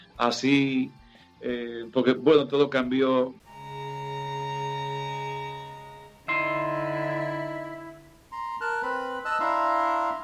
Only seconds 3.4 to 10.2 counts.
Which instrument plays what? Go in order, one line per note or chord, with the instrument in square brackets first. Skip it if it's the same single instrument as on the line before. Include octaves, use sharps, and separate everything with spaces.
[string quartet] C#3 G#3 A#5
[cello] D3 [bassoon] D#4 [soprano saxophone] E4 [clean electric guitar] E5 C6
[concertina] A#5 C6
A#4 A5 F6 F#6
C4 B4 B5
D#5 A5 E6 F#6
D4 E4 E5 F5 A#5 C6